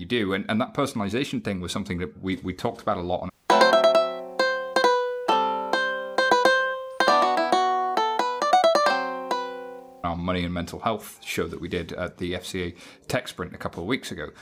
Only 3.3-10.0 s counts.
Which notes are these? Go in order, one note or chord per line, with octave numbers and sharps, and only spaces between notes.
F#3 A3 C4 B4
C5
E5
E5
E5
C5
C5
B4
G3 C4 A4
C5
C5
B4
C5
C5
E3 B3 D4 D5
F#4
E4
F#4
A4
B4
D5
F#5
E5
D5
F#3 C4 C5
B4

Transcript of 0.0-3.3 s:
do. And, and that personalization thing was something that we, we talked about a lot on